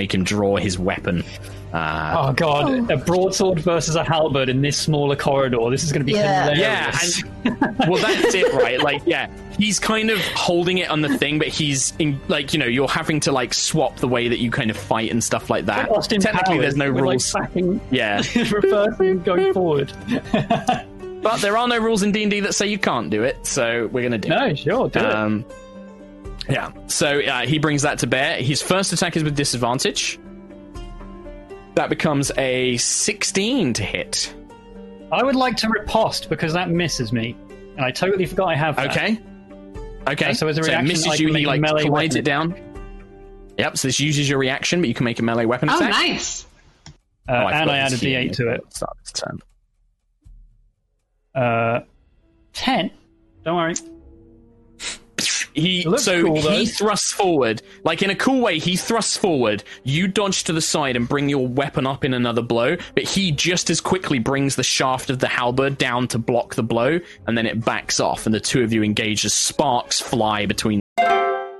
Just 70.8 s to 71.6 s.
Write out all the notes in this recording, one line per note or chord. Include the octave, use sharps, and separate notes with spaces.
G4 A4 C5 F5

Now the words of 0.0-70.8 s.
make him draw his weapon. Uh, Oh god, a broadsword versus a halberd in this smaller corridor. This is going to be Yeah. yeah, and well, that's it, right? Like, yeah, he's kind of holding it on the thing, but he's in, like, you know, you're having to like swap the way that you kind of fight and stuff like that. Austin Technically, Powers there's no with, rules. Like, backing, Yeah, reversing, going forward. but there are no rules in D and D that say you can't do it, so we're gonna do it. No, sure, do it. Um, yeah. So uh, he brings that to bear. His first attack is with disadvantage. That becomes a 16 to hit. I would like to riposte because that misses me, and I totally forgot I have that. Okay. Okay. Uh, so as a it misses I you. He like melee collides it down. Yep. So this uses your reaction, but you can make a melee weapon Oh, attack. nice. Uh, Oh, I and I add a his key. d8 to it. Start this turn. Uh, ten. Don't worry. He so cool, he thrusts forward, like in a cool way. He thrusts forward. You dodge to the side and bring your weapon up in another blow, but he just as quickly brings the shaft of the halberd down to block the blow, and then it backs off, and the two of you engage as sparks fly between